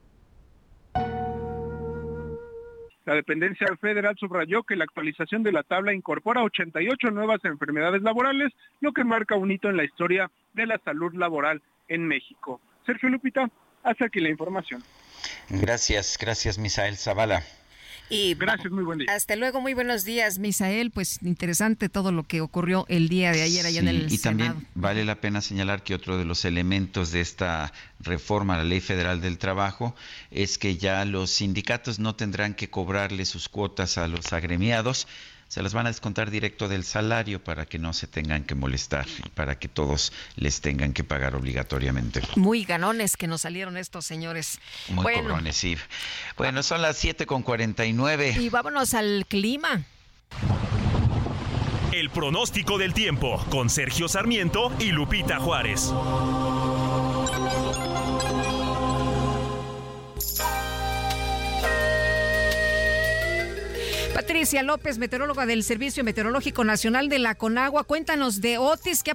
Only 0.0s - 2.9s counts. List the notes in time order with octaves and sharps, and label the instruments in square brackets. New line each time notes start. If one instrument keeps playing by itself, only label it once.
[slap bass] D#2 A#2 A3 [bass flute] A#4 [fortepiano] F#5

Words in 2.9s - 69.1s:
La dependencia federal subrayó que la actualización de la tabla incorpora 88 nuevas enfermedades laborales, lo que marca un hito en la historia de la salud laboral en México. Sergio Lupita, hasta aquí la información. Gracias, gracias Misael Zavala. Y Gracias, muy buen día. Hasta luego, muy buenos días, Misael. Pues interesante todo lo que ocurrió el día de ayer allá en el y Senado. también vale la pena señalar que otro de los elementos de esta reforma a la Ley Federal del Trabajo es que ya los sindicatos no tendrán que cobrarle sus cuotas a los agremiados, se las van a descontar directo del salario para que no se tengan que molestar y para que todos les tengan que pagar obligatoriamente. Muy ganones que nos salieron estos señores. Muy bueno, cobrones, sí. Bueno, son las 7 con 49. y vámonos al clima. El pronóstico del tiempo con Sergio Sarmiento y Lupita Juárez. Patricia López, meteoróloga del Servicio Meteorológico Nacional de la Conagua, cuéntanos de Otis, ¿qué ha